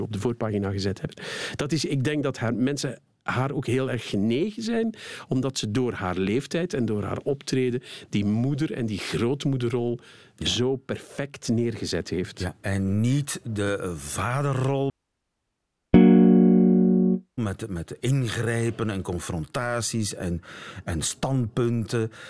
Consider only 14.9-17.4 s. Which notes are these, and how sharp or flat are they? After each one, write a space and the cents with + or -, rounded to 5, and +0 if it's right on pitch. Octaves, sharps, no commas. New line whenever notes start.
F#3 +0 A#3 +0 D4 +0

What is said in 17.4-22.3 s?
met, met ingrijpen en confrontaties en, en standpunten.